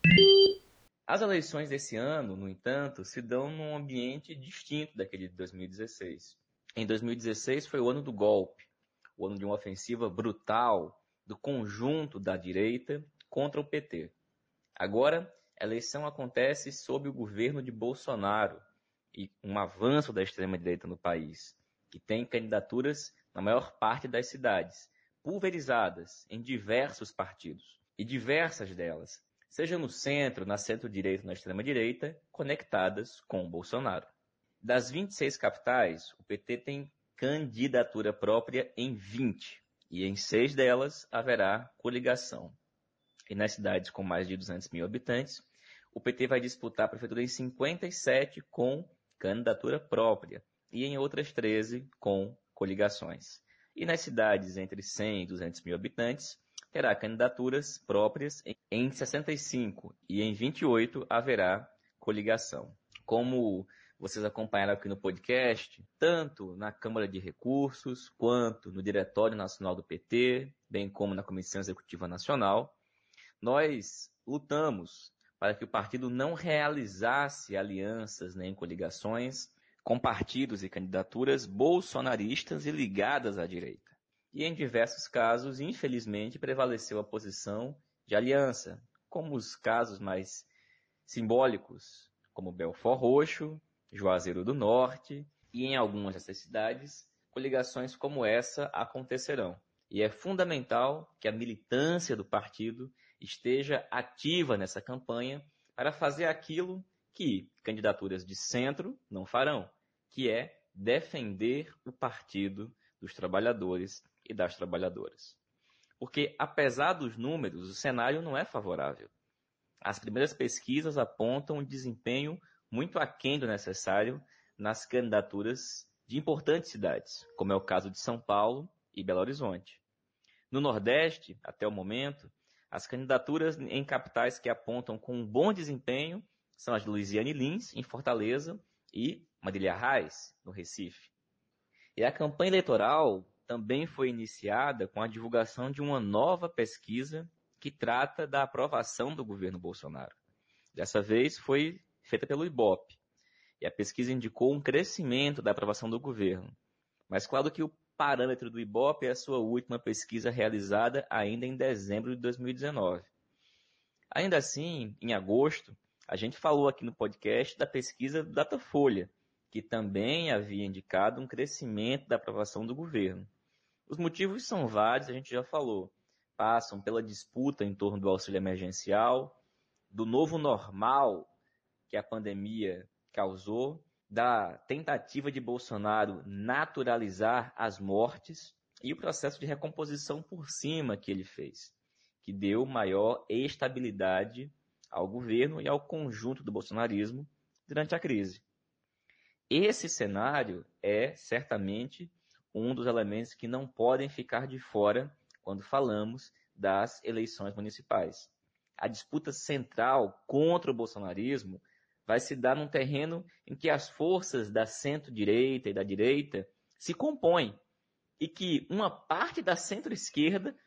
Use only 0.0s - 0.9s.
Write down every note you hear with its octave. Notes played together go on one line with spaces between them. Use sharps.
E3
F3
G4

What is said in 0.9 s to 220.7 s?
As eleições desse ano, no entanto, se dão num ambiente distinto daquele de 2016 em 2016 foi o ano do golpe, o ano de uma ofensiva brutal do conjunto da direita contra o PT. Agora, a eleição acontece sob o governo de Bolsonaro e um avanço da extrema-direita no país, que tem candidaturas na maior parte das cidades, pulverizadas em diversos partidos, e diversas delas, seja no centro, na centro-direita ou na extrema-direita, conectadas com Bolsonaro. Das 26 capitais, o PT tem candidatura própria em 20, e em seis delas haverá coligação. E nas cidades com mais de 200 mil habitantes, o PT vai disputar a prefeitura em 57 com candidatura própria, e em outras 13 com coligações. E nas cidades entre 100 e 200 mil habitantes, terá candidaturas próprias em 65 e em 28 haverá coligação. Como vocês acompanharam aqui no podcast, tanto na Câmara de Recursos, quanto no Diretório Nacional do PT, bem como na Comissão Executiva Nacional, nós lutamos para que o partido não realizasse alianças nem coligações com partidos e candidaturas bolsonaristas e ligadas à direita. E em diversos casos, infelizmente, prevaleceu a posição de aliança, como os casos mais simbólicos, como Belfort Roxo, Juazeiro do Norte e em algumas dessas cidades, coligações como essa acontecerão. E é fundamental que a militância do partido esteja ativa nessa campanha para fazer aquilo que candidaturas de centro não farão, que é defender o partido dos trabalhadores e das trabalhadoras. Porque, apesar dos números, o cenário não é favorável. As primeiras pesquisas apontam um desempenho muito aquém do necessário nas candidaturas de importantes cidades, como é o caso de São Paulo e Belo Horizonte. No Nordeste, até o momento, as candidaturas em capitais que apontam com um bom desempenho são as de Luiziane Lins, em Fortaleza, e Marília Reis, no Recife. E a campanha eleitoral também foi iniciada com a divulgação de uma nova pesquisa que trata da aprovação do governo Bolsonaro. Dessa vez foi feita pelo IBOP. E a pesquisa indicou um crescimento da aprovação do governo. Mas claro que o parâmetro do IBOP é a sua última pesquisa realizada ainda em dezembro de 2019. Ainda assim, em agosto, a gente falou aqui no podcast da pesquisa do Datafolha, que também havia indicado um crescimento da aprovação do governo. Os motivos são vários, a gente já falou. Passam pela disputa em torno do auxílio emergencial, do novo normal que a pandemia causou, da tentativa de Bolsonaro naturalizar as mortes e o processo de recomposição por cima que ele fez, que deu maior estabilidade ao governo e ao conjunto do bolsonarismo durante a crise. Esse cenário é certamente um dos elementos que não podem ficar de fora quando falamos das eleições municipais. A disputa central contra o bolsonarismo vai se dar num terreno em que as forças da centro-direita e da direita se compõem e que uma parte da centro-esquerda